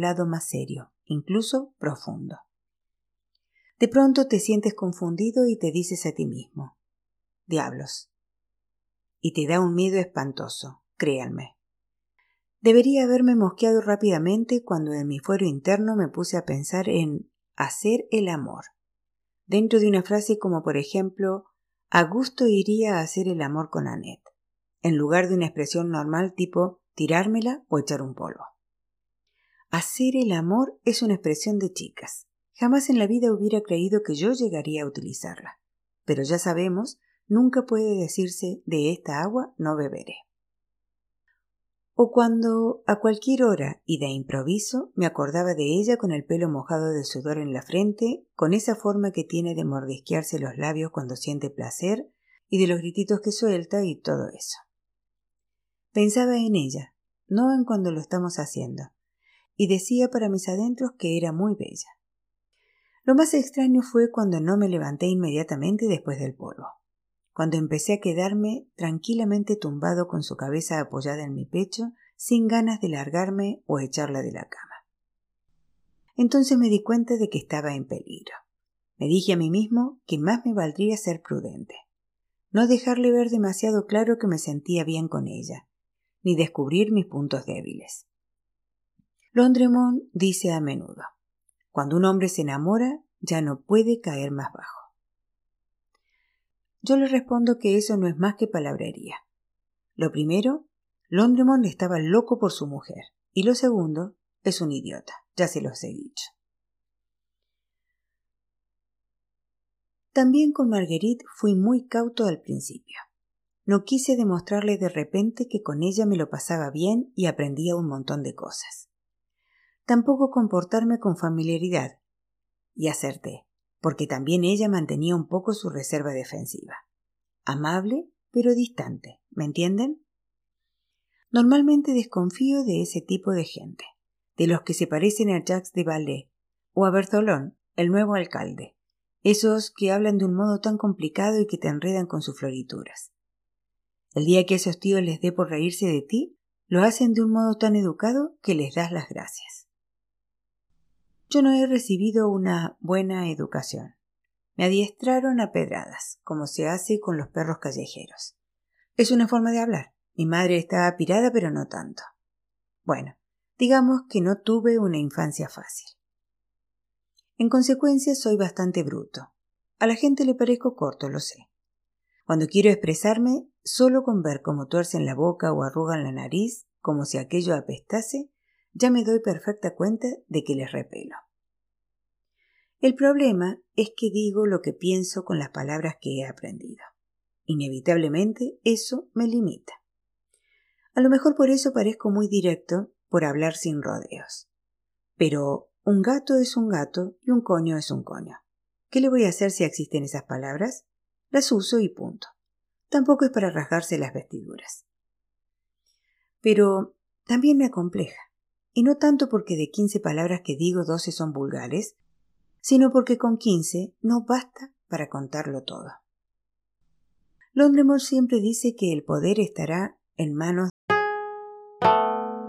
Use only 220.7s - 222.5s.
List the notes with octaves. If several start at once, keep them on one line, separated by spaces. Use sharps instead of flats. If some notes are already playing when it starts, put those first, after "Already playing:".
G#4
A3 B3